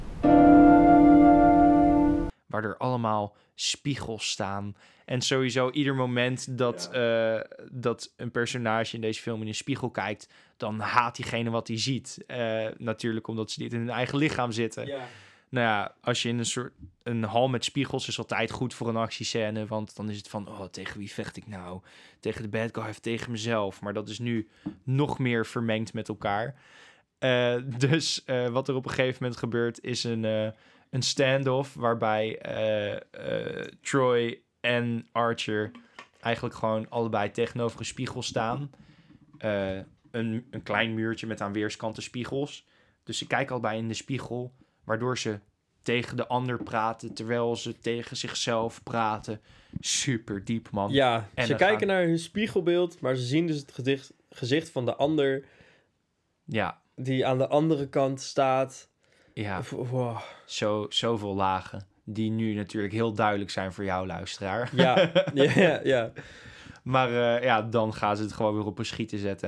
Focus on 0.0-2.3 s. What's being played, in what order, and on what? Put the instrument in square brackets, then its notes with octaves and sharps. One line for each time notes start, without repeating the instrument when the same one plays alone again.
[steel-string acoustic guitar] F2 A2 E3 [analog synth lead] D4 [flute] F5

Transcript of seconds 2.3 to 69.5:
waar er allemaal spiegels staan. En sowieso ieder moment dat, eh, dat een personage in deze film in een spiegel kijkt... dan haat diegene wat hij ziet. Eh, natuurlijk omdat ze niet in hun eigen lichaam zitten. Ja. Nou ja, als je in een soort een hal met spiegels is altijd goed voor een actiescène, want dan is het van, oh, tegen wie vecht ik nou? Tegen de bad guy of tegen mezelf? Maar dat is nu nog meer vermengd met elkaar. Eh, dus wat er op een gegeven moment gebeurt is een, een standoff waarbij eh, eh, Troy en Archer eigenlijk gewoon allebei tegenover een spiegel staan. Eh, een, een klein muurtje met aan weerskanten spiegels. Dus ze kijken allebei in de spiegel, waardoor ze tegen de ander praten, terwijl ze tegen zichzelf praten. Super diep, man. Ja, En ze kijken gaan- naar hun spiegelbeeld, maar ze zien dus het gezicht, gezicht van de ander Ja, die aan de andere kant staat. Ja. Wow. Zo, zoveel lagen. Die nu natuurlijk heel duidelijk zijn voor jou, luisteraar. Ja, ja, ja. Maar eh, ja, dan gaan ze het gewoon weer op een schieten zetten.